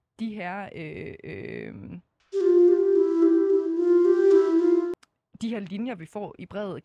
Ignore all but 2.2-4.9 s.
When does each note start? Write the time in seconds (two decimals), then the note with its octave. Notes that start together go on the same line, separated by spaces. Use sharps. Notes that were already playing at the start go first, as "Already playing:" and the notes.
2.33 G4
2.41 F4
2.68 G4
2.96 E4
3.22 G4
3.50 E4
3.77 F4
4.05 G4
4.31 E4
4.59 F4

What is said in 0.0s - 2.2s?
de her, øh, øh,